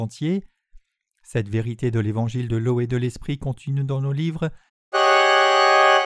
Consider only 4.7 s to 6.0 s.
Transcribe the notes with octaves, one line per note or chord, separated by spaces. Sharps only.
G4 G#4 C#5 D#5 F#5 F#6